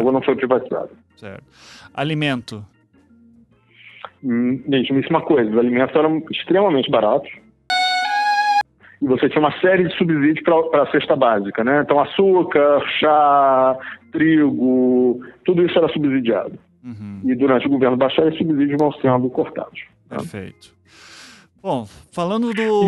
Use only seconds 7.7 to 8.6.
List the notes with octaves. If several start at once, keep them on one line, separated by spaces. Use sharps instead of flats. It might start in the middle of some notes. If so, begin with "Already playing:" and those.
Already playing: F#5
G#5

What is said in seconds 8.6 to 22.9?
e você tinha uma série de subsídios para a cesta básica, né? Então, açúcar, chá, trigo, tudo isso era subsidiado. Uhum. E durante o governo Bashar, esses subsídios vão sendo cortados. Né? Perfeito. Bom, falando do.